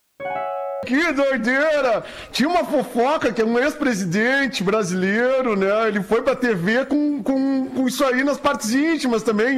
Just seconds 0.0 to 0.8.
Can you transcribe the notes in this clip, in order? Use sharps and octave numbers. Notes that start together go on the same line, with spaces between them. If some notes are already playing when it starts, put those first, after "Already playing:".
C#5
F#5
G#5
E5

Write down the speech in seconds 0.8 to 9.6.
Que doideira! Tinha uma fofoca que é um ex-presidente brasileiro, né? Ele foi pra TV com, com, com isso aí nas partes íntimas também.